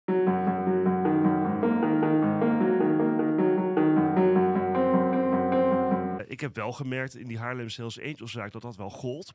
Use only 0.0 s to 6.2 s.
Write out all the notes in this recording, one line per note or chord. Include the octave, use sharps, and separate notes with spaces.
F#3
F#2
F#2
F#3
F#2
D#3
F#2
G#2
A#3
D#3
D#3
G#2
A#3
F#3
D#3
A#3
D#3
F#3
F#3
D#3
F#2
F#3
F#2
F#2
C4
F#2
C4
F#2
C4
F#2
F#2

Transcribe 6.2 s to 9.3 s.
Uh, ik heb wel gemerkt in die Haarlem Sales Angels zaak dat dat wel gold.